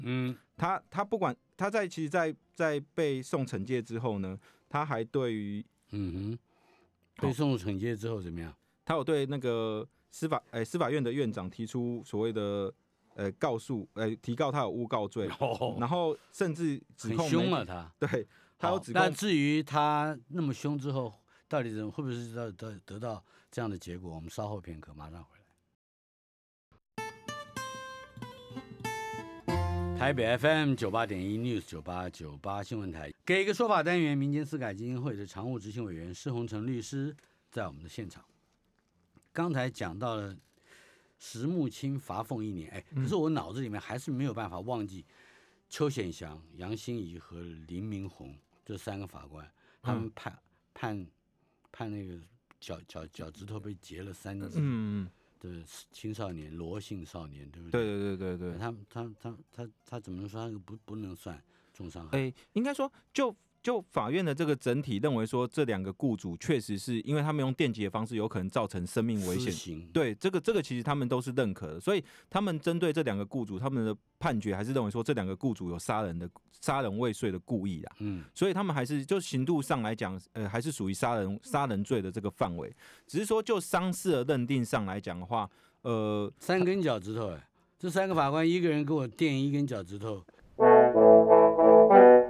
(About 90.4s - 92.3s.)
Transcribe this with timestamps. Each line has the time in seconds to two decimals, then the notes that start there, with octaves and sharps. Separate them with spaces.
90.60 B2 A3
90.93 A2 E3
91.25 A2 E3 A3
91.57 A2 E3
91.89 B2 G3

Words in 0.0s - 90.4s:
嗯他他不管他在其实在，在被送惩戒之后呢，他还对于嗯哼，被送入惩戒之后怎么样？他有对那个司法诶、司法院的院长提出所谓的呃告诉呃提告他有诬告罪，哦，然后甚至指很控媒凶了他。对他有指控但至于他那么凶之后，到底怎么会不会是得得得到这样的结果？我们稍后片刻马上回来。台北 FM 九八点一 News 九八九八新闻台，给一个说法单元，民间司改基金会的常务执行委员施洪成律师 在我们的现场。刚才讲到了石木清罚俸一年，哎，可是我脑子里面还是没有办法忘记邱显祥、杨欣怡和林明宏这三个法官，他们判、判判那个脚脚脚趾头被截了三指嗯，的青少年罗姓少年，对不对对？对对对对。他他他他他怎么能说他不不能算重伤害？哎、应该说就。就法院的这个整体认为说，这两个雇主确实是因为他们用电击的方式，有可能造成生命危险。对，这个这个其实他们都是认可的，所以他们针对这两个雇主，他们的判决还是认为说这两个雇主有杀人的杀人未遂的故意啦。嗯，所以他们还是就刑度上来讲，呃，还是属于杀人杀人罪的这个范围。只是说就伤势的认定上来讲的话，呃，三根脚趾头，哎，这三个法官一个人给我垫一根脚趾头，